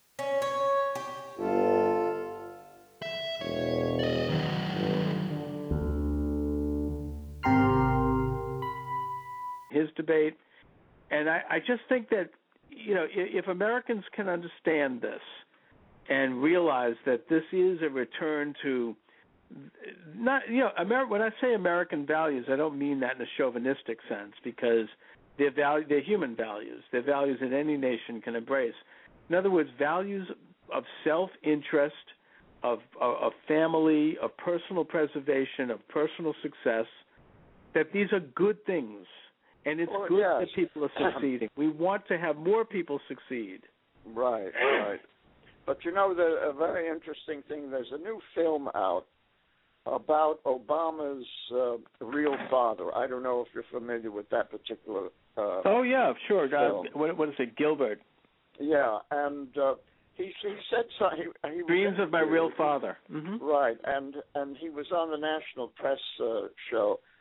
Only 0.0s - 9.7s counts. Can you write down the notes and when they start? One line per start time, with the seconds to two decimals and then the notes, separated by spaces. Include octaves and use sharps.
0.19 C#4
0.42 C#5
0.95 G4
1.38 G1 F4 A4
3.02 E5
3.41 E1 C#5
3.99 D5 D#5
4.29 D#3 F#3
4.74 G1
5.29 D3
5.71 D2
7.43 G#1 C3 G4 A#4 C6 F6
8.62 B5